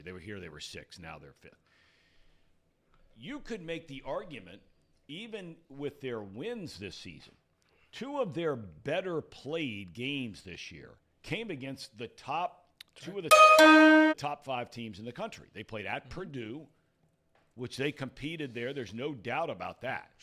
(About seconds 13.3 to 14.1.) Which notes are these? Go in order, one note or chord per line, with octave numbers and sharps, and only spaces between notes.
D#5
D#4